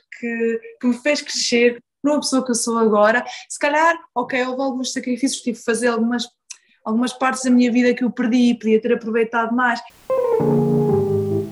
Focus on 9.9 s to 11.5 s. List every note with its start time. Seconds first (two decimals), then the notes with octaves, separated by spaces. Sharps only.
10.10 C5
10.18 B4
10.24 A#4
10.32 A4
10.40 D3 F3 A#3 D4 G#4
10.80 G#4
10.88 G#2 D#3 G#3 G4
11.31 E4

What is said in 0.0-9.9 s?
que, que me fez crescer, uma pessoa que eu sou agora. Se calhar, ok, houve alguns sacrifícios, tive que fazer algumas, algumas partes da minha vida que eu perdi, podia ter aproveitado mais.